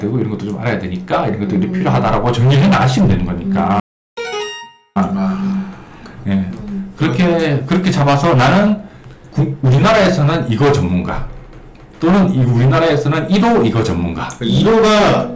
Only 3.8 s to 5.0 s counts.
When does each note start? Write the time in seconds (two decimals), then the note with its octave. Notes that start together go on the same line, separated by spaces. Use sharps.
4.17 A#4
4.25 F#5
4.32 G#4
4.40 A#5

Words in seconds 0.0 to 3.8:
되고 이런 것도 좀 알아야 되니까 이런 것들이 음. 필요하다라고 정리해 나가시면 되는 거니까